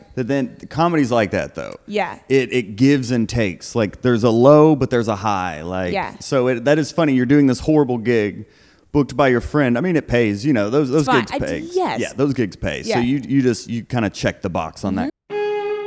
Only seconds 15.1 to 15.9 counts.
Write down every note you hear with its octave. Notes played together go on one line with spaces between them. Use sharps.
G#4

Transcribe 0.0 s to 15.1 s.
That then comedy's like that though. Yeah. It it gives and takes. Like there's a low, but there's a high. Like Yeah. So it, that is funny. You're doing this horrible gig, booked by your friend. I mean, it pays. You know those those gigs I pay. yes. Yeah, those gigs pay. So you you just you kind of check the box on Mm-hmm.